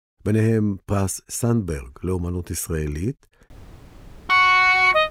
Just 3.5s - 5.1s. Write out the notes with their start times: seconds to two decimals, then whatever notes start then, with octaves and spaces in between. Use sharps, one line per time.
4.30 F#4 C#7
4.94 D#5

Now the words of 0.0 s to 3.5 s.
ביניהם פרס סנדברג לאומנות ישראלית,